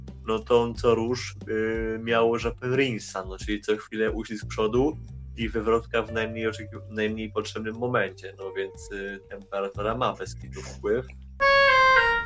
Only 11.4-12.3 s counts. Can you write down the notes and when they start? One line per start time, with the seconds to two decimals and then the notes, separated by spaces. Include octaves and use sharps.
11.41 C#5
11.69 C5
11.96 A#4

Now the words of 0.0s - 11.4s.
no to on co róż yy, miał żapę Rinsa, no czyli co chwilę uścisk przodu i wywrotka w najmniej, w najmniej potrzebnym momencie, no więc y, temperatura ma bez kitu wpływ.